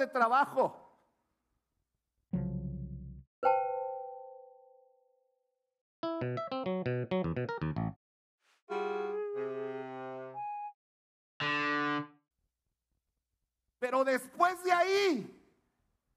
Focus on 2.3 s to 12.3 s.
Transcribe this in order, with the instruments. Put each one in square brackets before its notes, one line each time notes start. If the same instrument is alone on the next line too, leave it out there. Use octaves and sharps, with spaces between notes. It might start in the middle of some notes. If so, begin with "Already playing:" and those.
[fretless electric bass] C2 C#3 F3 F#3
[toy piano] B4 C5 G5 A5
[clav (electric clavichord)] E4
B2
E5
C4
F#3
B2
F#3
E2
B2
A#4
D#2
A1
[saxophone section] G3 F4 F#4 [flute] G#4
[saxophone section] C3
[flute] G#5
[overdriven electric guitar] D3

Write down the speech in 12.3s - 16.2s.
Pero después de ahí,